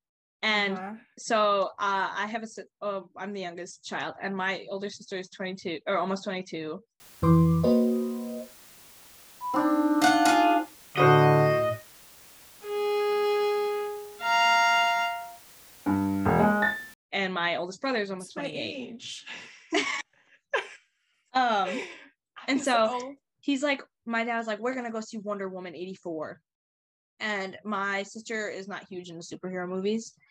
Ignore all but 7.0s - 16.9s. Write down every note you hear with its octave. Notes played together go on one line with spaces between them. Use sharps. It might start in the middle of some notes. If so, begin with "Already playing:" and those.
F2 E3 B4 C6 D6
A#3 F#4 B4 C5 D#5
B5
C4 D4 D#4
F4 F#5
F4 G#4
A2 D3 F#4 C5 D#5 F#6
G#4
F5 A#5
G2
E1
G#3
A6